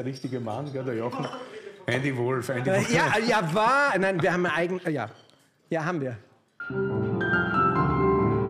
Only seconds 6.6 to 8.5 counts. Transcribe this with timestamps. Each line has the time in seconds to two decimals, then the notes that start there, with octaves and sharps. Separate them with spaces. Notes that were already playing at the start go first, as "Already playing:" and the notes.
Already playing: F6
6.70 C3 G3
6.90 A2
7.12 F3
7.21 G6
7.33 F2 F6
7.54 C3 F3 E6
7.76 D2 C6
7.97 C3 G3
8.18 A2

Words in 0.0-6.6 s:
richtige Mann, gell, der Jochen. Andy Wolf, Andy Äh, Wolf. Ja, ja, war. Nein, wir haben eine eigene. Ja. ja, haben wir.